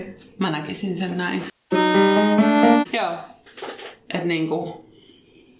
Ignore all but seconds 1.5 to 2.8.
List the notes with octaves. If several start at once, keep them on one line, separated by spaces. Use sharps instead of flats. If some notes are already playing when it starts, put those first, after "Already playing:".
F#3 D#4
G3
G#3
A3 D4
A#3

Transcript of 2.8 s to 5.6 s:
Joo. Että niinku,